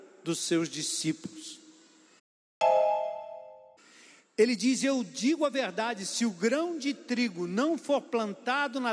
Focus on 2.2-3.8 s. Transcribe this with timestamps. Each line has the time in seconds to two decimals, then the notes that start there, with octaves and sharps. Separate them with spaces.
2.61 C5 D#5 E5 G#5 A5